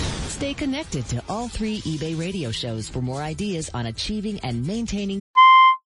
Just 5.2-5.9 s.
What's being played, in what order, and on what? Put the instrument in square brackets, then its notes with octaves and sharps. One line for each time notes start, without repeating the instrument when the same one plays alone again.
[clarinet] C6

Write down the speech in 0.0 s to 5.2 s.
Stay connected to all three eBay radio shows for more ideas on achieving and maintaining